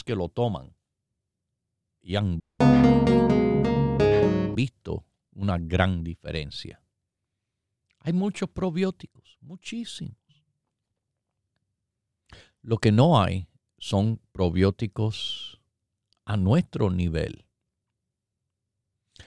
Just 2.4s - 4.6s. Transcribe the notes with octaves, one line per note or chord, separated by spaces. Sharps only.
C#2 B3
C#2 A#3
F#3 A#3
B2 G#3
C#2
A#3
C#2
G#2 G#3
F#3 D#4